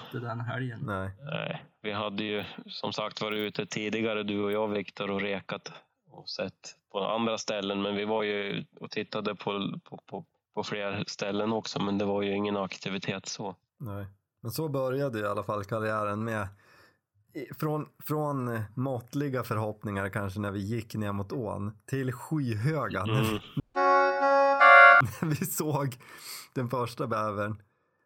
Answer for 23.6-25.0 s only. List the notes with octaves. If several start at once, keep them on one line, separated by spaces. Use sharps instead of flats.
C#4 F#4
C#4
C#5 D5 F5 F#5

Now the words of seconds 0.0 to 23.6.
Inte den helgen. Nej. Nej, vi hade ju som sagt varit ute tidigare, du och jag Viktor, och rekat och sett på andra ställen. Men vi var ju och tittade på, på, på, på fler ställen också, men det var ju ingen aktivitet så. Nej. Men så började i alla fall karriären med från, från måttliga förhoppningar kanske när vi gick ner mot ån till skyhöga när, Mm.